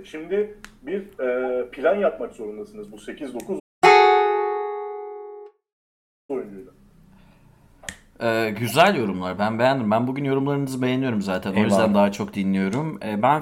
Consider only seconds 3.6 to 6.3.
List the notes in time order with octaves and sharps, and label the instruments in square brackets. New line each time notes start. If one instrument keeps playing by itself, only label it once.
[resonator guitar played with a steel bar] F#4 G#4 A4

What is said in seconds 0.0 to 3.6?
Şimdi bir e, plan yapmak zorundasınız bu 8-9